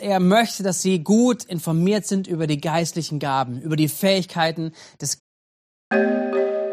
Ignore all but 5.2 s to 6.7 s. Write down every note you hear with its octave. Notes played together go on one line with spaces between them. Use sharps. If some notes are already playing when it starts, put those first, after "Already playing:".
A3 B3 G4 C#5 D#5 G5
G4 C#5 D#5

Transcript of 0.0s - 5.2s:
er möchte, dass sie gut informiert sind über die geistlichen Gaben, über die Fähigkeiten des